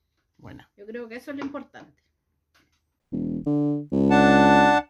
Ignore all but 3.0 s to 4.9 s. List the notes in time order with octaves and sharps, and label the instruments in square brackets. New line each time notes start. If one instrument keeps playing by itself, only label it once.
[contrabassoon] E1
D3
C#2
[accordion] D4 F#5 A5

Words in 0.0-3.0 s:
Bueno. Yo creo que eso es lo importante.